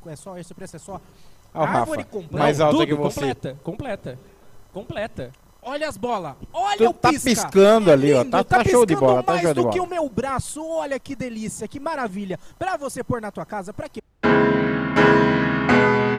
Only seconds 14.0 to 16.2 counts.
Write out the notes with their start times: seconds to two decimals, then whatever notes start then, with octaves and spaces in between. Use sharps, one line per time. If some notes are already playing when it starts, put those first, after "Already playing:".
14.23 D#2 C#3 E3 G#3 C4
14.96 D#2 C#3 E3 G#3 C4
15.69 B2 G#3 B3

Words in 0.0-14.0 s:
É só, esse preço é só. Ó, o árvore Rafa, completa. mais alta Tudo, que você. completa, completa. Completa. Olha as bolas. Olha Tu o tá pisca. piscando ali, ó. lindo, Tá, tá show de bola, tá mais show de do que o bola. meu braço. Olha que delícia, que maravilha. Pra você pôr na tua casa, pra quê?